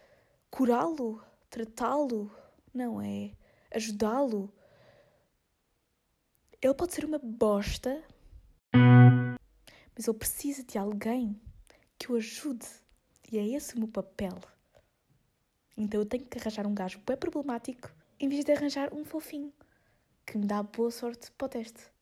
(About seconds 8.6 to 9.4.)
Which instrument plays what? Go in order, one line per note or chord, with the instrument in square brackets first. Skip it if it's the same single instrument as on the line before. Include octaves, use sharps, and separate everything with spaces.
[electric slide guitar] B2 B3